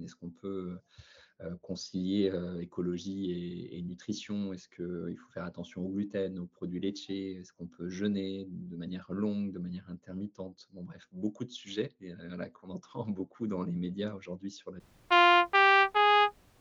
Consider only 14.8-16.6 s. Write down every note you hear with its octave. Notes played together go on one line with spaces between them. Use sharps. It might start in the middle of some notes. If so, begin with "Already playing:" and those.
F4
G4
G#4